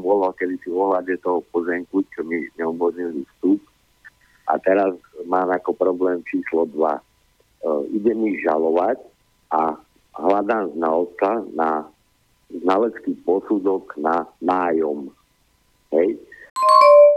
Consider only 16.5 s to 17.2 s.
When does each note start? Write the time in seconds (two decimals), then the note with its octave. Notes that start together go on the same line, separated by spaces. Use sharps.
16.56 C6
16.62 D#5
16.69 C#6
16.75 C6
16.81 D5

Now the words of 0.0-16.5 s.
volal kedy si ohľade toho pozemku, čo mi neumožnili vstup. A teraz mám ako problém číslo 2. Uh, ide mi žalovať a hľadám znalca na znalecký posudok na nájom. Hej.